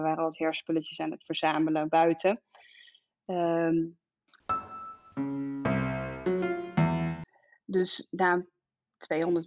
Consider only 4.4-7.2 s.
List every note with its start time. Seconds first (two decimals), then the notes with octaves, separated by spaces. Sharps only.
4.49 E6
5.17 C#3
5.65 C2
6.26 F#3
6.42 F4
6.77 E2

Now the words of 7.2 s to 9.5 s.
dus na 200